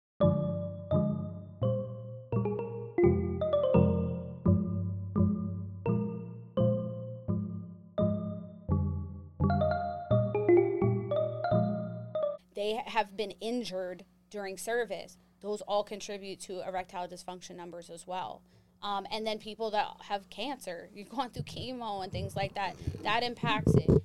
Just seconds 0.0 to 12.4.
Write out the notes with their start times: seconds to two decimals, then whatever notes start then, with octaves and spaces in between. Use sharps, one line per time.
0.20 G2 D3 F3 G#3 D5
0.91 G2 D3 F3 G#3 D#5
1.62 A#2 G3 C5
2.32 A#2 G3 A#4
2.45 G#4
2.59 A#4
2.98 F4
3.03 F2 C3 F3 G#3 G4
3.41 D#5
3.53 D5
3.63 C5
3.74 F2 C3 F3 G#3 A#4
4.46 G2 F3 G#3
5.16 G2 F3 G#3
5.86 A#2 F3 G#3 A#4
6.57 A#2 F3 G#3 C5
7.28 G#2 F3 G#3
7.98 G#2 F3 G#3 D#5
8.69 F2 D3 G3
9.40 F2 D3 G3
9.50 F5
9.61 D#5
9.71 F5
10.11 A#2 G3 D#5
10.35 G#4
10.49 F4
10.57 G4
10.82 A#2 G3 G4
11.11 D5
11.16 D#5
11.44 F5
11.51 A#2 F3 G#3 D#5
12.15 D#5
12.23 D5